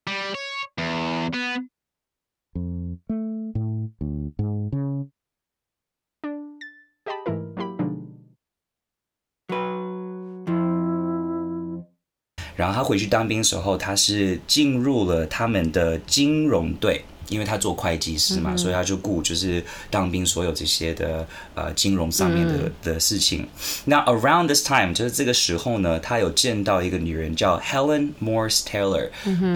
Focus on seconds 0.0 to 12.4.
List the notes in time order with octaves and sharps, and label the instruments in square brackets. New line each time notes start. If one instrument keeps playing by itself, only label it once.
[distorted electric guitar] G3
C#5
E2
B3
[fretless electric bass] F2
A3
A2
D2
G#2
C#3
[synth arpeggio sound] D4
A6
G4 G#4 D#5 G5 A5 B5
G#2 E3 A3 E4 A#4
F#3 A#3 E4 G4 B5
B2 D3 F3 G#3 D4 D#4
[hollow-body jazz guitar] F#3 B4
[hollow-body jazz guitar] F2 F3 [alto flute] E4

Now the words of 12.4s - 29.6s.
然后他回去当兵的时候，他是进入了他们的金融队。因为他做会计师嘛，嗯、所以他就顾就是当兵所有这些的呃金融上面的、嗯、的事情。那 around this time 就是这个时候呢，他有见到一个女人叫 Helen Morse Taylor、嗯。